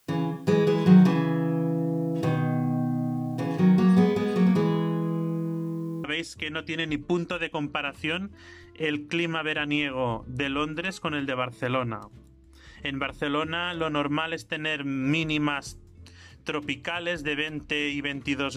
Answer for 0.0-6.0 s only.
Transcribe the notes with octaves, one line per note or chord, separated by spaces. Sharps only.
C#3 E3
E3 G#3
E3 G#3
D#3 F#3
C#3 E3
B2 D#3
C#3 E3
D#3 F#3
F#3 A#3
G#3 B3
G#3 B3
F#3 A#3
A#3
E3 G#3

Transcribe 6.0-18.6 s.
veis que no tiene ni punto de comparación el clima veraniego de Londres con el de Barcelona. En Barcelona lo normal es tener mínimas tropicales de 20 y 22